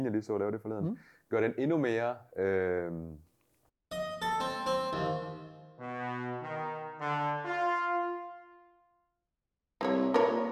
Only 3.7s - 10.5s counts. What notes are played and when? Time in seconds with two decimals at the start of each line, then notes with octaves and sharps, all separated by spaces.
3.92 D#5
4.22 A4
4.40 C4
4.66 C4
4.93 D#2
5.79 B2
6.42 D#3
7.00 D3
7.46 F4
9.81 C2 C4 E4 C#5
10.14 A#2 A#4 B4 C#5